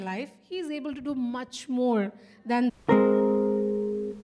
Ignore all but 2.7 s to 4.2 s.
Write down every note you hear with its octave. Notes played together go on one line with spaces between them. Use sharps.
G#3 C4 A#4